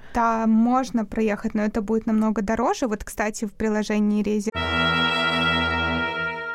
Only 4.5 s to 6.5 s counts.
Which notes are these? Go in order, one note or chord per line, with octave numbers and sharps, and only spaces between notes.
E2 A#4 E5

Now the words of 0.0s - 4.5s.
Да, можно проехать, но это будет намного дороже. Вот, кстати, в приложении Рези